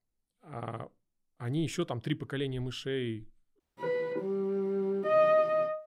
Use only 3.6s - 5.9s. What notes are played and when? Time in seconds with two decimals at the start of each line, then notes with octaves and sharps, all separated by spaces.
3.79 B4
4.19 G3
5.06 D#5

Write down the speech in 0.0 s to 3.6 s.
а они еще там три поколения мышей